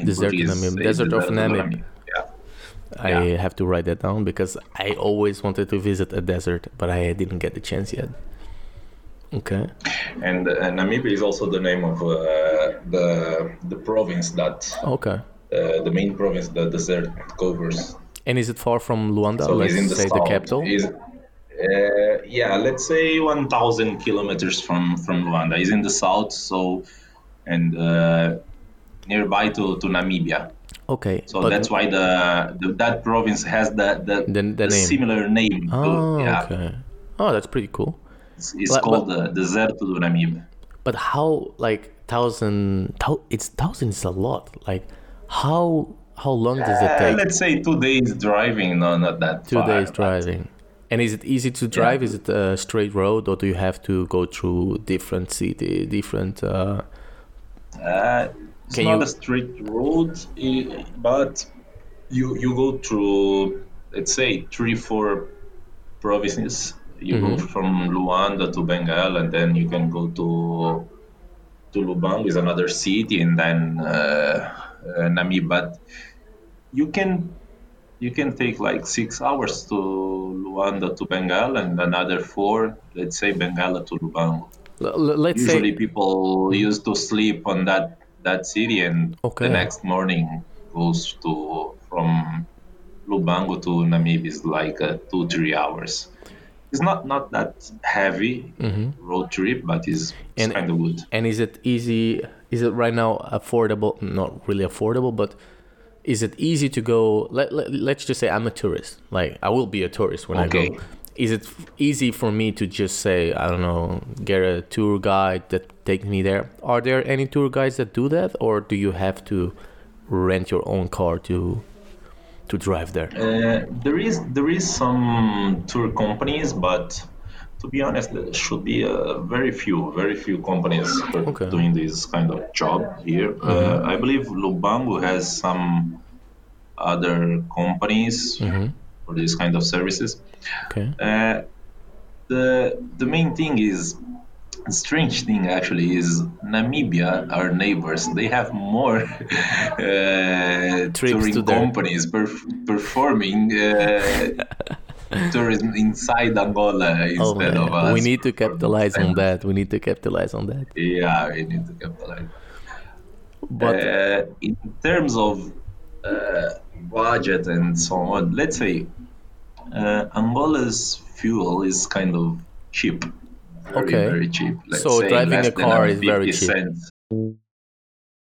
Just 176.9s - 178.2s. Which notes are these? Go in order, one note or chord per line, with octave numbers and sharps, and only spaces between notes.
A2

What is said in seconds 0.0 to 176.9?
In Deserto Namib, it's Desert of do Namib. Yeah. I Yeah. have to write that down because I always wanted to visit a desert, but I didn't get the chance yet. Okay. And uh, Namibe is also the name of uh, the the province that Okay. uh, the main province that the desert covers. And is it far from Luanda? So Let's in the say the capital. Is uh, yeah, let's say 1,000 kilometers from from Luanda. It's in the south, so and uh, nearby to, to Namibia. Okay. So but- that's why the, the that province has the the, The- the name. similar name. to- Oh, yeah, okay. Oh, that's pretty cool. it's, it's But- called the Deserto do Namib. But how, like, thousand? It's thousand is a lot. Like, how how long does it Uh, take? let's say two days driving, no, not that Two far, days driving. And is it easy to drive? Is it a straight road, or do you have to go through different city, different? Uh, Uh, it's Can not you- a straight road, but you you go through, let's say, three four provinces. You go Mm-hmm. from Luanda to Benguela, and then you can go to to Lubango, is another city, and then uh, uh, Namib. But you can you can take like six hours to Luanda to Benguela, and another four, let's say, Benguela to Lubango l- l- let's usually say people used to sleep on that that city and Okay. the next morning goes to from Lubango to Namib is like uh, two three hours. It's not not that heavy road trip, but it's, it's Mm-hmm. Kind of good. And is it easy? Is it right now affordable? Not really affordable, but is it easy to go? Let, let let's just say I'm a tourist. Like I will be a tourist when I go. Is it easy for me to just say I don't know, get a tour guide that takes me there? Are there any tour guides that do that, or do you have to rent your own car to to drive there? Uh, there is there is some tour companies, but to be honest, there should be uh, very few, very few companies Okay. Mm-hmm. doing this kind of job here. Uh, I believe Lubango has some other companies Mm-hmm. For this kind of services. Okay. Uh, the the main thing is strange thing actually is Namibia, our neighbors, they have more uh, touring to companies perf- performing uh, tourism inside Angola Oh instead man, of us. we need to capitalize on that. We need to capitalize on that. Yeah, we need to capitalize. But Uh, in terms of budget and so on, let's say uh, Angola's fuel is kind of cheap. Very, Okay. very cheap. Let's so driving a car is very cheap. cents.